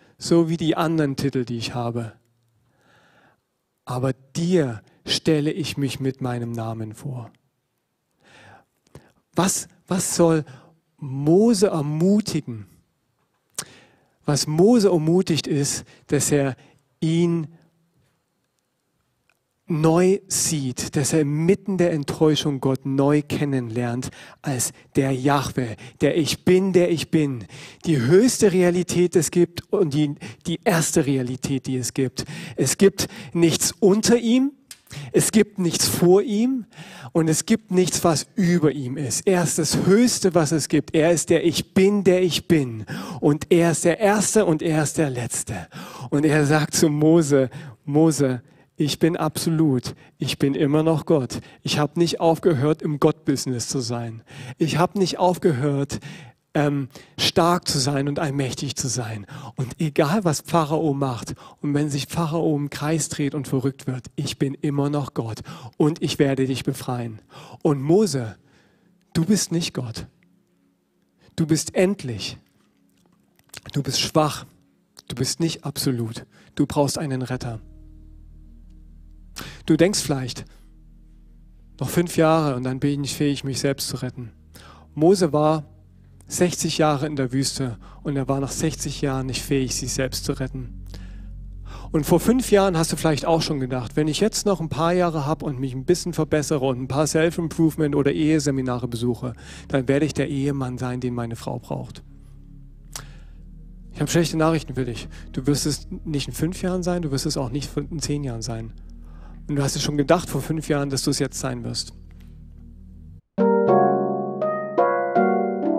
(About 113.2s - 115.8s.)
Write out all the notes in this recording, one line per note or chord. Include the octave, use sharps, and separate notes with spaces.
G3 A#3 A#4
C#3 G#3 F4 F#4 C#5
D#5
F4 B4 C#5 F5
G3 A#3 F#4 F5
D4 E4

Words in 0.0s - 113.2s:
so wie die anderen Titel, die ich habe. Aber dir stelle ich mich mit meinem Namen vor. Was, was soll Mose ermutigen? Was Mose ermutigt ist, dass er ihn neu sieht, dass er mitten der Enttäuschung Gott neu kennenlernt als der Jahwe, der ich bin, der ich bin. Die höchste Realität es gibt und die, die erste Realität, die es gibt. Es gibt nichts unter ihm, es gibt nichts vor ihm und es gibt nichts, was über ihm ist. Er ist das Höchste, was es gibt. Er ist der Ich bin, der ich bin. Und er ist der Erste und er ist der Letzte. Und er sagt zu Mose, Mose, ich bin absolut. Ich bin immer noch Gott. Ich habe nicht aufgehört, im Gott-Business zu sein. Ich habe nicht aufgehört, ähm, stark zu sein und allmächtig zu sein. Und egal, was Pharao macht und wenn sich Pharao im Kreis dreht und verrückt wird, ich bin immer noch Gott und ich werde dich befreien. Und Mose, du bist nicht Gott. Du bist endlich. Du bist schwach. Du bist nicht absolut. Du brauchst einen Retter. Du denkst vielleicht, noch fünf Jahre und dann bin ich fähig, mich selbst zu retten. Mose war 60 Jahre in der Wüste und er war nach 60 Jahren nicht fähig, sich selbst zu retten. Und vor fünf Jahren hast du vielleicht auch schon gedacht, wenn ich jetzt noch ein paar Jahre habe und mich ein bisschen verbessere und ein paar Self-Improvement oder Eheseminare besuche, dann werde ich der Ehemann sein, den meine Frau braucht. Ich habe schlechte Nachrichten für dich. Du wirst es nicht in fünf Jahren sein, du wirst es auch nicht in zehn Jahren sein. Und du hast es schon gedacht vor fünf Jahren, dass du es jetzt sein wirst.